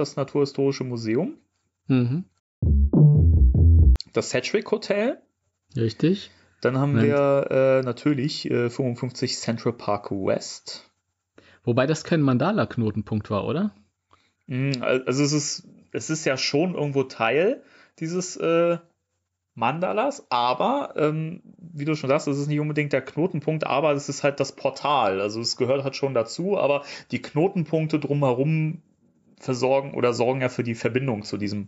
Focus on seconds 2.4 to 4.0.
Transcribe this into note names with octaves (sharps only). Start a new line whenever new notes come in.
C#2
D3
E2
B1
E2
B1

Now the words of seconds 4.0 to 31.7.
Das Sedgwick Hotel. Richtig. Dann haben Moment. wir äh, natürlich äh, 55 Central Park West. Wobei das kein Mandala-Knotenpunkt war, oder? Mm, also es ist, es ist ja schon irgendwo Teil dieses äh, Mandalas, aber ähm, wie du schon sagst, es ist nicht unbedingt der Knotenpunkt, aber es ist halt das Portal. Also es gehört halt schon dazu, aber die Knotenpunkte drumherum versorgen oder sorgen ja für die Verbindung zu diesem